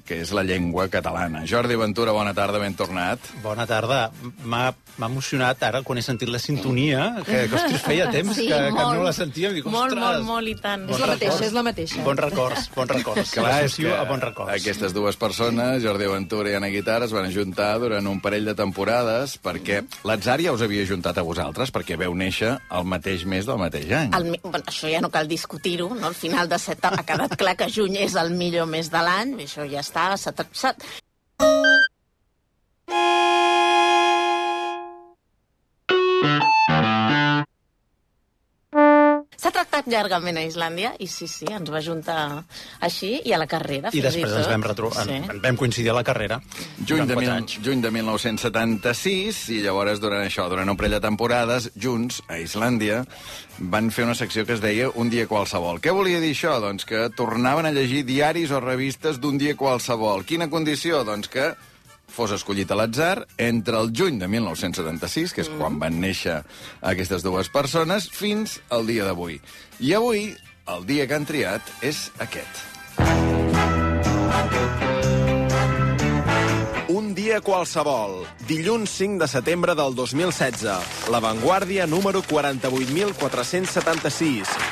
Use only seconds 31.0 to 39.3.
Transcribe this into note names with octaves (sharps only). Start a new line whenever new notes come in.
C#4 D#5
G6
F4 G#5
F#4
D3
A5
D#2
A2
D3
D4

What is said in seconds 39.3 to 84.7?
tractat llargament a Islàndia, i sí, sí, ens va juntar així, i a la carrera, I després tot. ens vam, retro... Sí. en, vam coincidir a la carrera. Juny de, mil, anys. juny de 1976, i llavors durant això, durant un parell de temporades, junts, a Islàndia, van fer una secció que es deia Un dia qualsevol. Què volia dir això? Doncs que tornaven a llegir diaris o revistes d'un dia qualsevol. Quina condició? Doncs que fos escollit a l'atzar entre el juny de 1976, que és quan van néixer aquestes dues persones, fins al dia d'avui. I avui, el dia que han triat és aquest. Un dia qualsevol, dilluns 5 de setembre del 2016. La Vanguardia número 48.476.